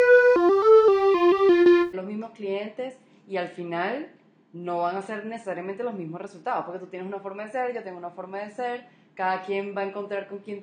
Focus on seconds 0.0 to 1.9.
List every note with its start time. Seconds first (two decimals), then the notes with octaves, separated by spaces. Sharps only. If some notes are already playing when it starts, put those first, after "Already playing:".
Already playing: B4
0.36 F4
0.49 G4
0.62 A4
0.88 G4
1.14 F4
1.32 G4
1.49 F4
1.66 F4